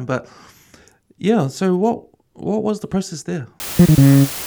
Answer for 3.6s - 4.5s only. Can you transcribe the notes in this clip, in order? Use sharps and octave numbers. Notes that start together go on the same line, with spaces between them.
F3
D#3
C#3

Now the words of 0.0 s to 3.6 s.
But yeah, so what what was the process there?